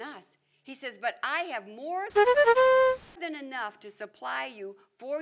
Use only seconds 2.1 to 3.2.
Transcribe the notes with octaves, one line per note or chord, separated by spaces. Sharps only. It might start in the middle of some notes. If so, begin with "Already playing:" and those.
G#4
B4
D5
A#4
C5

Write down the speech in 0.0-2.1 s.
us. He says, But I have more